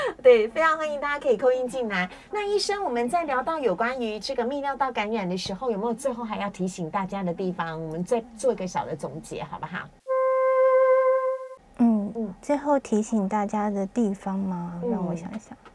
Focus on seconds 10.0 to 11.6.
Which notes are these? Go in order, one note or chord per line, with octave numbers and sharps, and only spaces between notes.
C5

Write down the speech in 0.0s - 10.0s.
对，非常欢迎大家可以扣音进来。那医生，我们在聊到有关于这个泌尿道感染的时候，有没有最后还要提醒大家的地方？我们再做一个小的总结，好不好？